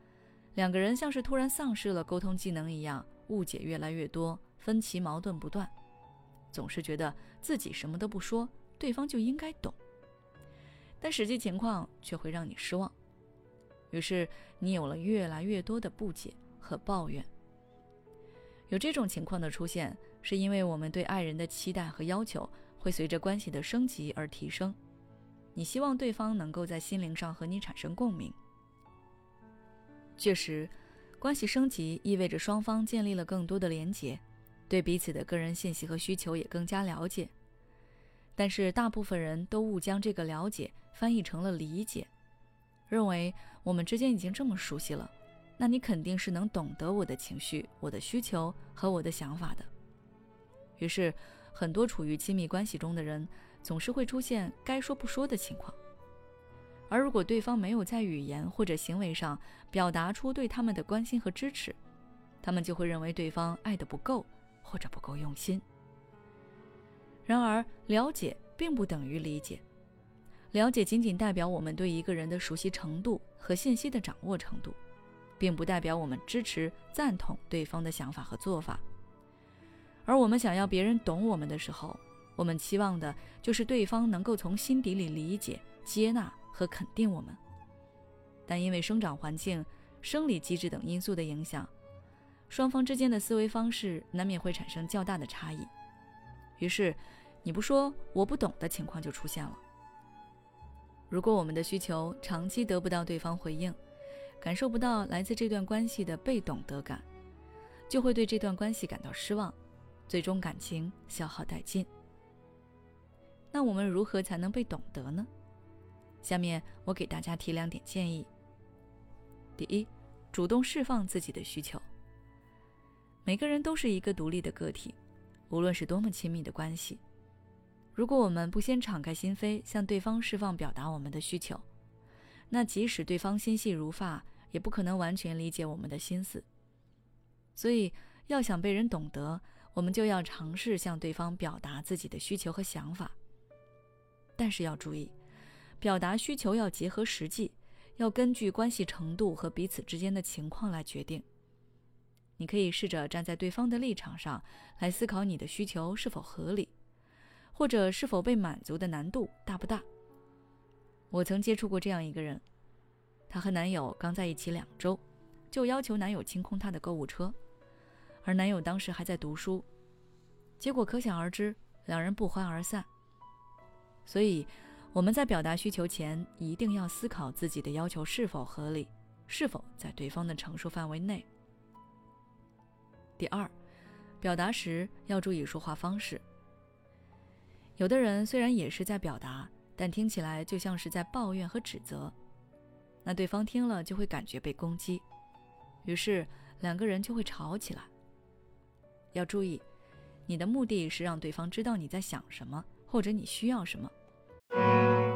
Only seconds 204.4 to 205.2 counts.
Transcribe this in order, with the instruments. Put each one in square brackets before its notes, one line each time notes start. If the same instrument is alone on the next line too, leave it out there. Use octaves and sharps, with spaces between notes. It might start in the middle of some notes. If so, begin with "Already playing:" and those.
[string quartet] A2 F#3 A#3 [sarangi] B4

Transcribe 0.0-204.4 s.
两个人像是突然丧失了沟通技能一样，误解越来越多，分歧矛盾不断。总是觉得自己什么都不说，对方就应该懂，但实际情况却会让你失望。于是你有了越来越多的不解和抱怨。有这种情况的出现，是因为我们对爱人的期待和要求会随着关系的升级而提升。你希望对方能够在心灵上和你产生共鸣。确实，关系升级意味着双方建立了更多的连结。对彼此的个人信息和需求也更加了解，但是大部分人都误将这个了解翻译成了理解，认为我们之间已经这么熟悉了，那你肯定是能懂得我的情绪、我的需求和我的想法的。于是，很多处于亲密关系中的人总是会出现该说不说的情况，而如果对方没有在语言或者行为上表达出对他们的关心和支持，他们就会认为对方爱的不够。或者不够用心。然而，了解并不等于理解，了解仅仅代表我们对一个人的熟悉程度和信息的掌握程度，并不代表我们支持、赞同对方的想法和做法。而我们想要别人懂我们的时候，我们期望的就是对方能够从心底里理解、接纳和肯定我们。但因为生长环境、生理机制等因素的影响。双方之间的思维方式难免会产生较大的差异，于是你不说我不懂的情况就出现了。如果我们的需求长期得不到对方回应，感受不到来自这段关系的被懂得感，就会对这段关系感到失望，最终感情消耗殆尽。那我们如何才能被懂得呢？下面我给大家提两点建议。第一，主动释放自己的需求。每个人都是一个独立的个体，无论是多么亲密的关系，如果我们不先敞开心扉向对方释放、表达我们的需求，那即使对方心细如发，也不可能完全理解我们的心思。所以，要想被人懂得，我们就要尝试向对方表达自己的需求和想法。但是要注意，表达需求要结合实际，要根据关系程度和彼此之间的情况来决定。你可以试着站在对方的立场上来思考你的需求是否合理，或者是否被满足的难度大不大。我曾接触过这样一个人，她和男友刚在一起两周，就要求男友清空她的购物车，而男友当时还在读书，结果可想而知，两人不欢而散。所以我们在表达需求前，一定要思考自己的要求是否合理，是否在对方的承受范围内。第二，表达时要注意说话方式。有的人虽然也是在表达，但听起来就像是在抱怨和指责，那对方听了就会感觉被攻击，于是两个人就会吵起来。要注意，你的目的是让对方知道你在想什么，或者你需要什么，